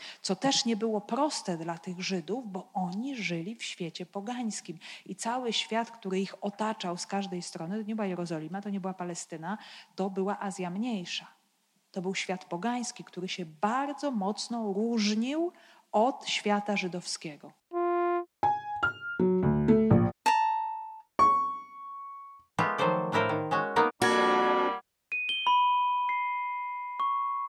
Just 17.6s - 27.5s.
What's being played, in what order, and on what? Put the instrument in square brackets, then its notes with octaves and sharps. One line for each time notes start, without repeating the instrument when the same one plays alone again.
[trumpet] F4
[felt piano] G#5
F6
F#3
D2
A3
A#1
[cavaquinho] A5 A#5
[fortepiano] C#6
[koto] G#3 A3 B3 F4 G4
D#3 F3 F#3 A4 C5 D5
A2 D4 E4 A#4 C5 F5
D#3
G#3 C#4 F#4
A#3 B3 D#4 A#4
[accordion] F2 D4 [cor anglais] G3 [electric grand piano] A#3 G#6 [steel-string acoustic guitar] F#4
[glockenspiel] D#7
G7
B5
C7
C#6